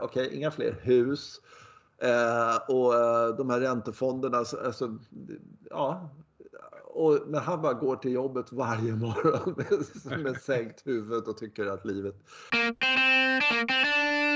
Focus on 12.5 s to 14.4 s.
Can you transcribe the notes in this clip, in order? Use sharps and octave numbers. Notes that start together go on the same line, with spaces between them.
A#3
C4
C4
D4
A#3
C4
D4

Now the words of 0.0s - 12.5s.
Okej, okay, inga fler hus. Eh, och eh, de här räntefonderna, alltså, ja. Och, men han bara går till jobbet varje morgon med, med sänkt huvud och tycker att livet,